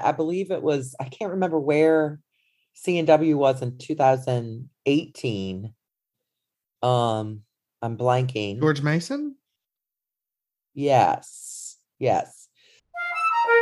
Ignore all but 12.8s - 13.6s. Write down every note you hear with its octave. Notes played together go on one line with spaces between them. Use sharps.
F5
E6
A#5
A#4